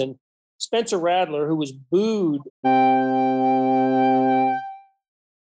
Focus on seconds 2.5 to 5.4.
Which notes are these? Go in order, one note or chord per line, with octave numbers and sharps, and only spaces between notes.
C3 G5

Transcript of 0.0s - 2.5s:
And Spencer Rattler, who was booed